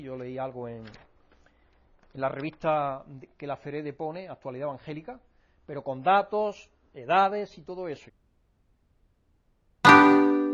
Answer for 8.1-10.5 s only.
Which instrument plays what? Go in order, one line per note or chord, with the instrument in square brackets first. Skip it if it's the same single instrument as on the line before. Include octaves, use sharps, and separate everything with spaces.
[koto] B3 D4 G4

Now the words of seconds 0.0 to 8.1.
Yo leí algo en, en la revista que la FEREDE pone, Actualidad Evangélica, pero con datos, edades y todo eso.